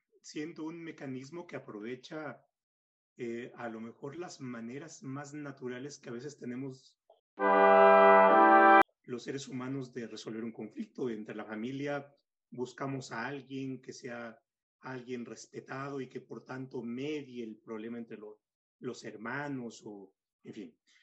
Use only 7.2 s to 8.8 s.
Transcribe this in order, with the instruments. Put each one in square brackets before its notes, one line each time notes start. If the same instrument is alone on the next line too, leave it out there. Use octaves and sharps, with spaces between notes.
[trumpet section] G3 D4 G4 B4 E5
A3 E4 G4 D5 G5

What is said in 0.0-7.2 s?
siendo un mecanismo que aprovecha eh, a lo mejor las maneras más naturales que a veces tenemos